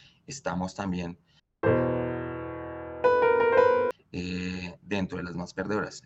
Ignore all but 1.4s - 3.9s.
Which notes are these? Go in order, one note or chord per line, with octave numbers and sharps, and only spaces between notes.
E2 B2 C5
B4
A#4
A#4
C5
B4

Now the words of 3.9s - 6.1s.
eh, dentro de las más perdedoras.